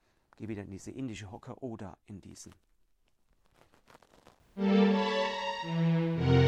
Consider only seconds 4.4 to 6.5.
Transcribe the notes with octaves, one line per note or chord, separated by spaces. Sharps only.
G3 A#3 A4
C#5 A5 B5
A#5
E3
F2 C3 A#4 F#5